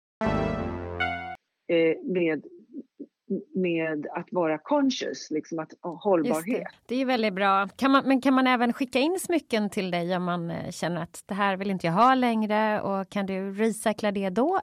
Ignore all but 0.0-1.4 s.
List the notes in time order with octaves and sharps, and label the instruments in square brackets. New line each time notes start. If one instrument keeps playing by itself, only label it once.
[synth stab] G#1 A3 [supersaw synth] D#2 G3 E5
[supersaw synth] F2
[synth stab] F5 F#5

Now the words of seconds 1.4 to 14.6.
eh, med med att vara conscious, liksom att hållbarhet. Det. det. är väldigt bra. Kan man, men kan man även skicka in smycken till dig om man eh, känner att det här vill inte jag ha längre och kan du recycla det då?